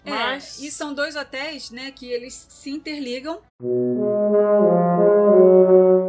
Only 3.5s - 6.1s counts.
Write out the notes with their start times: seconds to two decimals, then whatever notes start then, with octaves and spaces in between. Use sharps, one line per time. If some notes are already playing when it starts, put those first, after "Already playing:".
3.62 B2
3.96 G#3
4.30 G#3
4.63 F3
4.98 G#3
5.30 F#3
5.65 F#3